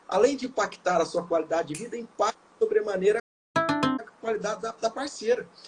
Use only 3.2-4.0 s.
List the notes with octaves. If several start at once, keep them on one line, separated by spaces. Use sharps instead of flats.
E4
D4
C4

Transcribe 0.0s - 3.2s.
além de impactar a sua qualidade de vida, impacta sobremaneira